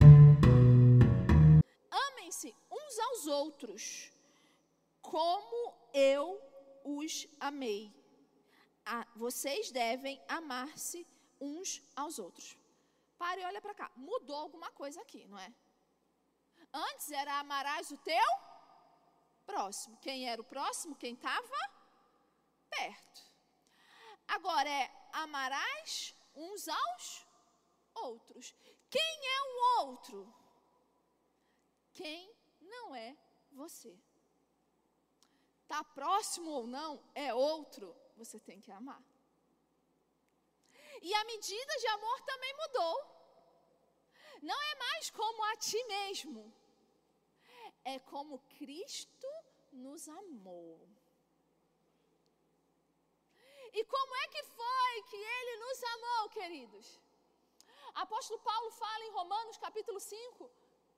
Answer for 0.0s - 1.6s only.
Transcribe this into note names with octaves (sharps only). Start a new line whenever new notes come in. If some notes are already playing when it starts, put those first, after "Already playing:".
D3
B2
F#2
D#2